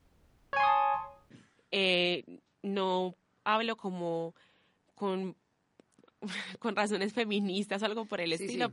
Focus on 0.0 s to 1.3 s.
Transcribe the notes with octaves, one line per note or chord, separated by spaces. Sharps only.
C#5 G#5 A5 C6 D#6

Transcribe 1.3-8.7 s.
Eh, no hablo como con, con razones feministas o algo por el Sí, estilo, sí.